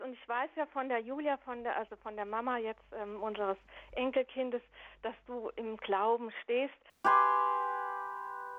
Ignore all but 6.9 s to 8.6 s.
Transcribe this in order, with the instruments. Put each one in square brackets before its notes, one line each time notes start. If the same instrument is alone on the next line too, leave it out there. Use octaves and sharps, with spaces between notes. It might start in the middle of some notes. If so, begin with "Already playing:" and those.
[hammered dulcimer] G4 B4 G#5 C6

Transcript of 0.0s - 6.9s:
Und ich weiß ja von der Julia, von der, also von der Mama jetzt ähm, unseres Enkelkindes, dass du im Glauben stehst.